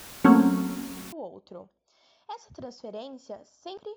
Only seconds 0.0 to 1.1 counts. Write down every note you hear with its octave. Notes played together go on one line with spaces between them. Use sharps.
F#3 A3 A#3 C4 C#4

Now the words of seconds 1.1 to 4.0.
o outro. Essa transferência sempre